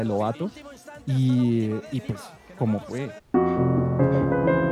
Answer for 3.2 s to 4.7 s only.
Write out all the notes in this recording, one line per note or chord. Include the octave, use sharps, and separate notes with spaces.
F2 F#4
F1
F2
C#3 C5
C5
C#2
B4
E3 C5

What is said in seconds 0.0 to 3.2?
de Lobato. Y, y pues cómo fue.